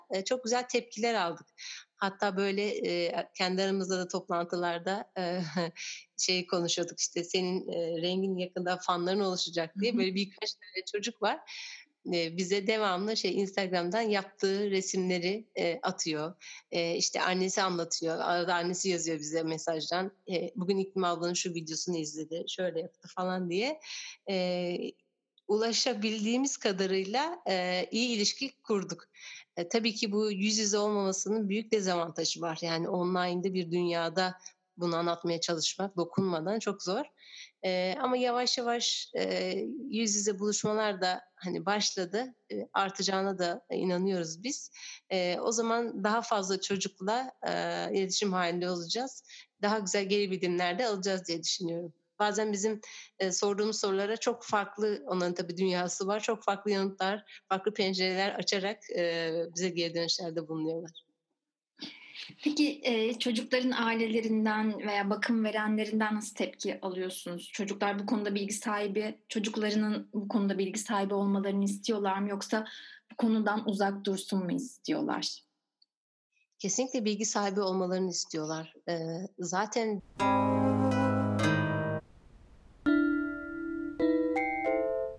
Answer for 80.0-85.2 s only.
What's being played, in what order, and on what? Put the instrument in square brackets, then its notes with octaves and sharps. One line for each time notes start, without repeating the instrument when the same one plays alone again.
[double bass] G#2 [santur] G3 [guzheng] G#3 [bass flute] C4
[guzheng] B4 [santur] E5
[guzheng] A2 D#3
[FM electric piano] D4 E4 [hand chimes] F6
[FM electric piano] D#4 E4 [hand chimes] B4
[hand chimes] G5 C7 C#7
A4 C5 E5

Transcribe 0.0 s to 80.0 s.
e, çok güzel tepkiler aldık. Hatta böyle e, kendi aramızda da toplantılarda e, şey konuşuyorduk işte senin e, rengin yakında fanların oluşacak diye böyle birkaç tane çocuk var e, bize devamlı şey Instagram'dan yaptığı resimleri e, atıyor. E, işte annesi anlatıyor. Arada annesi yazıyor bize mesajdan. E, bugün İklim ablanın şu videosunu izledi. Şöyle yaptı falan diye. E, ulaşabildiğimiz kadarıyla e, iyi ilişki kurduk. E, tabii ki bu yüz yüze olmamasının büyük dezavantajı var. Yani online'da bir dünyada bunu anlatmaya çalışmak dokunmadan çok zor. E, ama yavaş yavaş e, yüz yüze buluşmalar da hani başladı. E, artacağına da inanıyoruz biz. E, o zaman daha fazla çocukla e, iletişim halinde olacağız. Daha güzel geri bildirimler de alacağız diye düşünüyorum. Bazen bizim e, sorduğumuz sorulara çok farklı, onların tabii dünyası var. Çok farklı yanıtlar, farklı pencereler açarak e, bize geri dönüşlerde bulunuyorlar. Peki e, çocukların ailelerinden veya bakım verenlerinden nasıl tepki alıyorsunuz? Çocuklar bu konuda bilgi sahibi, çocuklarının bu konuda bilgi sahibi olmalarını istiyorlar mı yoksa bu konudan uzak dursun mu istiyorlar? Kesinlikle bilgi sahibi olmalarını istiyorlar. Ee, zaten